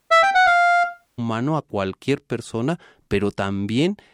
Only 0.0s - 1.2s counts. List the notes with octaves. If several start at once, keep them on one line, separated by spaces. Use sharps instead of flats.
E5
G5
F#5
F5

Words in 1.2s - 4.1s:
humano, a cualquier persona, pero también